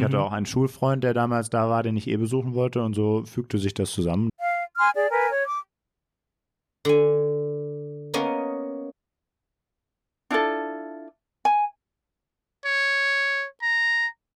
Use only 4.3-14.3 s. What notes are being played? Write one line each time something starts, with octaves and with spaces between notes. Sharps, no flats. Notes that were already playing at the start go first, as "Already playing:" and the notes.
F5
G#5 C6 F6
G#4 D5
A#4 B4 G#5
C#5
D6
D3 G#5
A#3 B3 C#4 D#5 F5
D4 E4 F4 A4
G#5
C#5
A#5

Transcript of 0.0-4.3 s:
hatte auch einen Schulfreund, der damals da war, den ich eh besuchen wollte. Und so fügte sich das zusammen.